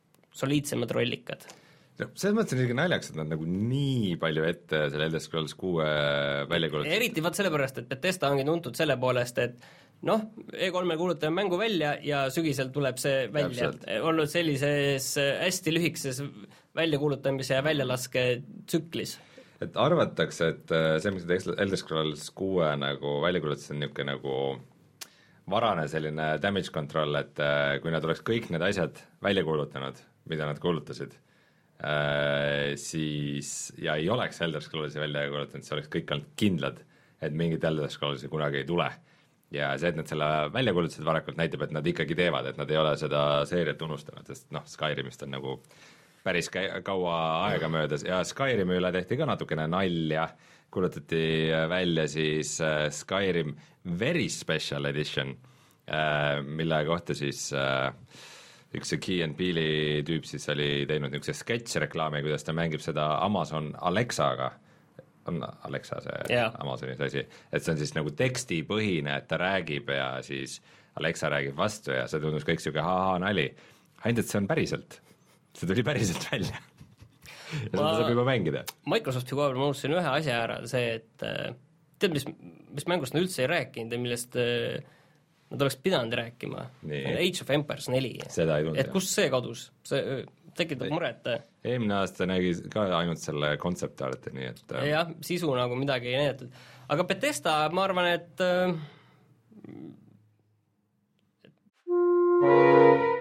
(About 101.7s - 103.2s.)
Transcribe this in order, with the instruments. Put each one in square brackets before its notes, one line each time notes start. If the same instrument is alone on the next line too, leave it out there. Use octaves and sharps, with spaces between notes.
[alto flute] F4
[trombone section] C#3 [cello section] A#4 B4